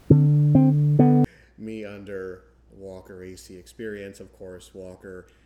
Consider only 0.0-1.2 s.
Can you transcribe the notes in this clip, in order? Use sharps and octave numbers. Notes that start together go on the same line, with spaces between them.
D3 C4
D3 C4
D3 B3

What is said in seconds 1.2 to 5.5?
me under Walker AC Experience. Of course, Walker